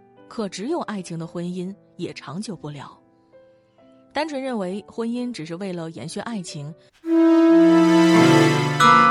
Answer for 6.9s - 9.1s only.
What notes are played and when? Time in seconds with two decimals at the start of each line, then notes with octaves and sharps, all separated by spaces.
7.04 D#4 E4
7.47 F3 A4 B5
8.13 B2 D3
8.80 F3 A#3 C#4 B4 D6 E6 F#6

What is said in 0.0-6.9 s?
可只有爱情的婚姻也长久不了。单纯认为婚姻只是为了延续爱情，